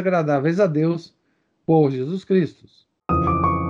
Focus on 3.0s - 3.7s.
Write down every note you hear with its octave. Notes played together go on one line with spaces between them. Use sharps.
F2 C#3 E3 D#6
D6
C#6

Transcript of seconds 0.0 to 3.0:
agradáveis a Deus por Jesus Cristo.